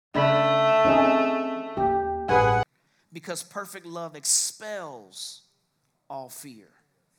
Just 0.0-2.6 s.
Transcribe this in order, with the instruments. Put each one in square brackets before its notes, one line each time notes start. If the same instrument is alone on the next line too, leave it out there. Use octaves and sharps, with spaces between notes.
[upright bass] C#3 [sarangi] A3 [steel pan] D4 B5
[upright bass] E3 C4 [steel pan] C#4 D#4 G#4
[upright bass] D#2 A#3 [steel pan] G4
[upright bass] A1 G2 [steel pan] G#4 B4 G#5 [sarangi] F#5